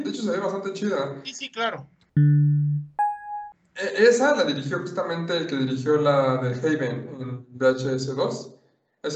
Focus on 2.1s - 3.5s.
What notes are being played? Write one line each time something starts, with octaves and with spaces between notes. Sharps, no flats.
D3
G#5